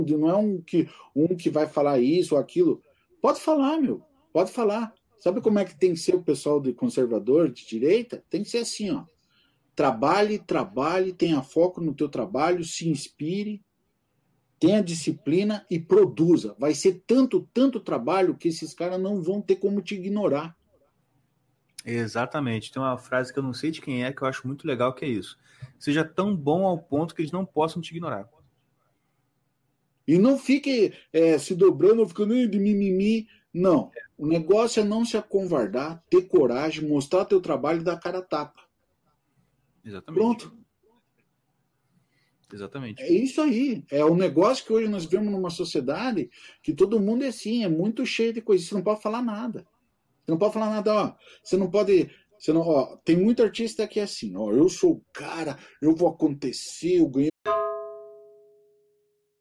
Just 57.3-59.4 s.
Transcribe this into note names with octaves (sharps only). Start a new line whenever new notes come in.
G#4 E5 C6 D#6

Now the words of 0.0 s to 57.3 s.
não é um que, um que vai falar isso ou aquilo. Pode falar, meu. Pode falar. Sabe como é que tem que ser o pessoal de conservador, de direita? Tem que ser assim, ó. Trabalhe, trabalhe, tenha foco no teu trabalho, se inspire, tenha disciplina e produza. Vai ser tanto, tanto trabalho que esses caras não vão ter como te ignorar. Exatamente. Tem uma frase que eu não sei de quem é, que eu acho muito legal, que é isso. Seja tão bom ao ponto que eles não possam te ignorar. E não fique é, se dobrando, ficando de mimimi. Não. O negócio é não se acovardar, ter coragem, mostrar teu trabalho e dar cara a tapa. Exatamente. Pronto. Exatamente. É isso aí. É o negócio que hoje nós vivemos numa sociedade que todo mundo é assim, é muito cheio de coisas. Você não pode falar nada. Você não pode falar nada, ó. Você não pode. Você não, ó, tem muito artista que é assim, ó, eu sou o cara, eu vou acontecer, eu ganhei